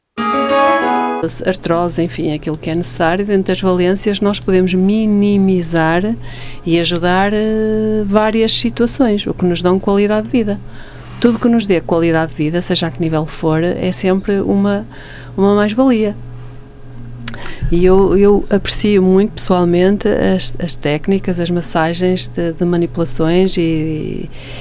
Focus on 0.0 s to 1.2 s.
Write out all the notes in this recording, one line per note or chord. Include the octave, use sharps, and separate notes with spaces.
A#3 G#4
C#4
D#4 C#5 G#5
E4
B3 G#4